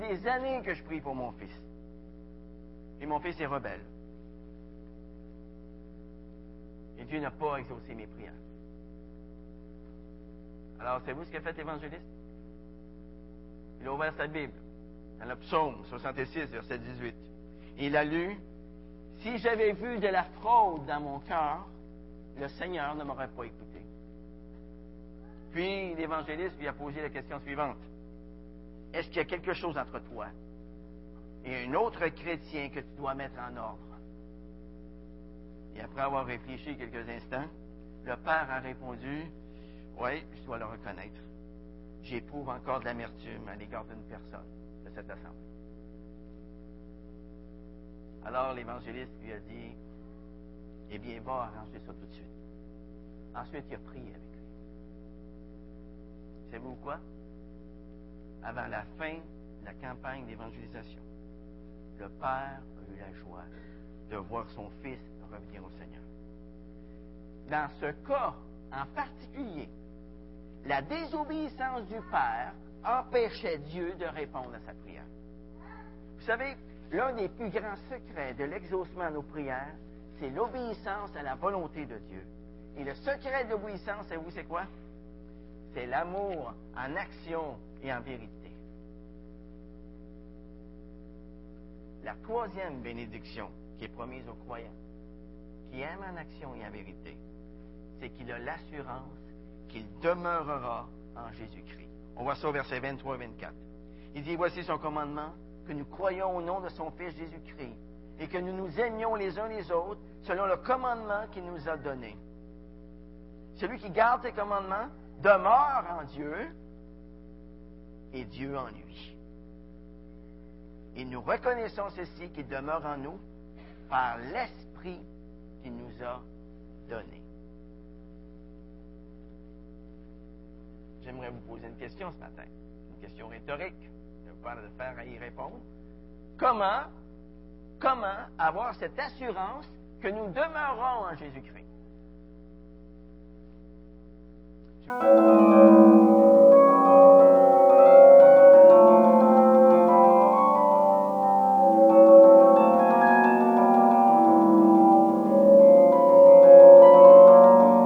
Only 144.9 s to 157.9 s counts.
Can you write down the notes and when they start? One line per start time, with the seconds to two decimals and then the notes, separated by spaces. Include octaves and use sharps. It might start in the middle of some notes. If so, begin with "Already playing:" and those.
Already playing: B3 F#5
145.00 A2 E5
145.17 G#3 E5
145.28 D#5
145.34 G#3 D5
145.49 A2 D#5
145.67 B3
145.84 G3
146.01 F#2
146.18 F#2
146.35 F#2
146.52 F#2 C#5
146.68 G3
146.85 F#2 D#5
147.02 F#2
147.19 C3 E5
147.35 C3
147.52 F#3
147.69 C3 D#5
147.78 E5
147.86 F#3 F5
148.03 C3
148.20 D#3 F#5
148.36 F#3
148.53 A#2 A#5
148.70 A3
148.87 F3
149.04 F3
149.20 C4
149.37 C4
149.54 C4
149.70 F3
149.87 G3 B5
150.04 G3
150.10 C6
150.21 D3
150.32 C#6
150.38 D3
150.55 D3 B5
150.71 G3
150.88 C4
151.05 G3
151.22 C4
151.39 C4
151.55 A2
151.72 A2
151.89 F#3 A5
152.06 A3
152.23 C4
152.40 A3
152.56 A#3 A5
152.74 B2
152.79 G#5
152.90 A#3
153.01 G#5
153.07 B2
153.24 B2 A5
153.40 A#3
153.57 G3
153.74 A#3
153.91 G3
154.07 E3
154.24 G#2
154.41 E3
154.58 G3
154.75 G3
154.92 G3
155.09 G#2
155.25 C#3
155.42 F#2
155.59 F3
155.76 F3
155.92 C#3 B5
156.09 F#2 A#5
156.26 F3 A#5
156.43 C#3 G#5
156.59 D3 A#5
156.77 A#3
156.82 B5
156.94 F#3
157.05 C6
157.10 D3
157.27 A#3
157.44 A#3
157.60 D3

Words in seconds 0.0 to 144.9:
des années que je prie pour mon fils. Et mon fils est rebelle. Et Dieu n'a pas exaucé mes prières. Alors, c'est vous ce qu'a fait l'évangéliste? Il a ouvert sa Bible, dans le psaume 66, verset 18. il a lu Si j'avais vu de la fraude dans mon cœur, le Seigneur ne m'aurait pas écouté. Puis l'évangéliste lui a posé la question suivante Est-ce qu'il y a quelque chose entre toi et un autre chrétien que tu dois mettre en ordre Et après avoir réfléchi quelques instants, le Père a répondu Oui, je dois le reconnaître j'éprouve encore de l'amertume à l'égard d'une personne de cette assemblée. Alors l'évangéliste lui a dit, eh bien, va arranger ça tout de suite. Ensuite, il a prié avec lui. Savez-vous quoi? Avant la fin la campagne d'évangélisation, le Père a eu la joie de voir son Fils revenir au Seigneur. Dans ce cas en particulier, la désobéissance du Père empêchait Dieu de répondre à sa prière. Vous savez, l'un des plus grands secrets de l'exaucement à nos prières, c'est l'obéissance à la volonté de Dieu. Et le secret de l'obéissance, vous, c'est quoi? C'est l'amour en action et en vérité. La troisième bénédiction qui est promise aux croyants, qui aiment en action et en vérité, c'est qu'il a l'assurance qu'il demeurera en Jésus-Christ. On voit ça au verset 23 et 24. Il dit, voici son commandement, que nous croyons au nom de son Fils Jésus-Christ et que nous nous aimions les uns les autres selon le commandement qu'il nous a donné. Celui qui garde ses commandements demeure en Dieu et Dieu en lui. Et nous reconnaissons ceci qu'il demeure en nous par l'Esprit qu'il nous a donné. J'aimerais vous poser une question ce matin, une question rhétorique. Je pas de faire à y répondre. Comment, comment avoir cette assurance que nous demeurons en Jésus-Christ? Je